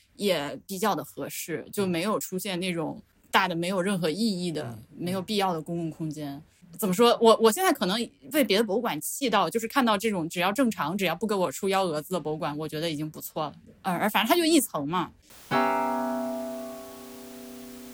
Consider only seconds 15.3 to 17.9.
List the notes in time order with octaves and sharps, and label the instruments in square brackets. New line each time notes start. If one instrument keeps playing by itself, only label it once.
[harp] B3 C#4 G4 E5 F5 A#5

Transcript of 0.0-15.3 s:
也比较的合适，就没有出现那种大的没有任何意义的、没有必要的公共空间。怎么说？我我现在可能被别的博物馆气到，就是看到这种只要正常，只要不给我出幺蛾子的博物馆，我觉得已经不错了。呃，而反正它就一层嘛，